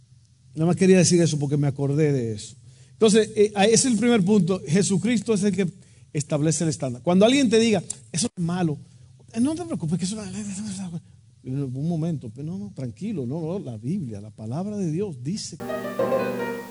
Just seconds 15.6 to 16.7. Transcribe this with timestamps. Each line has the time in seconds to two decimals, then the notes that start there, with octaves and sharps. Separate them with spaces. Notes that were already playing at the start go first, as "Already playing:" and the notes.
Already playing: B2 G3 A#3
15.69 D#5
15.84 D5
15.99 B2 G3 A#3 C5
16.12 C5
16.19 B4
16.39 A#4